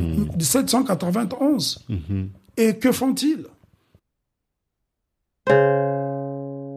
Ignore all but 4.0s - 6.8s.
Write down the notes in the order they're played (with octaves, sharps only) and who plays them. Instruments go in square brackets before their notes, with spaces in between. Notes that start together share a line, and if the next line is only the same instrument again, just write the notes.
[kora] C#3 C5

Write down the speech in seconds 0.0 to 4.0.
1791. Et que font-ils?